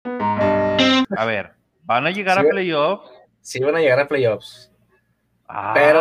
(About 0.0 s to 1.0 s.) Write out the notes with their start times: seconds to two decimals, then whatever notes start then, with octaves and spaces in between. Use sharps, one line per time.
0.05 B3
0.20 G#2 A#5
0.37 B1 G2 D#5
0.80 C4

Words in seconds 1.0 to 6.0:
A ver, ¿van a llegar a playoffs? Sí, van a llegar a playoffs. Ah, pero.